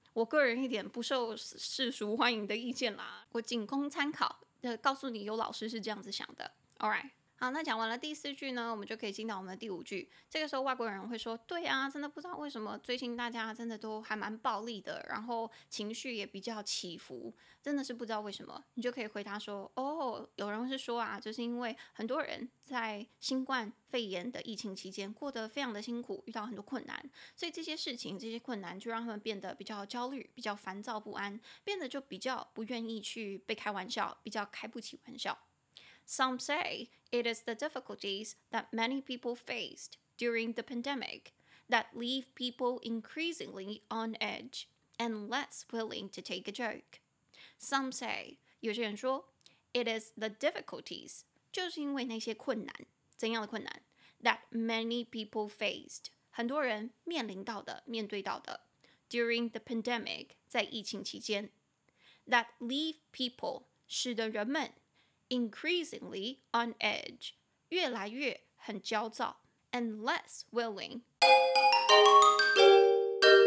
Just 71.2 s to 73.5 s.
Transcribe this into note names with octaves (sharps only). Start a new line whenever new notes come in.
C5 F5 G#5
G#5
A#5
G#4 D#5 G5 C6
C#6
D#6
G6
G4 A#4 C#5 G5
G4 A#4 D#5 G6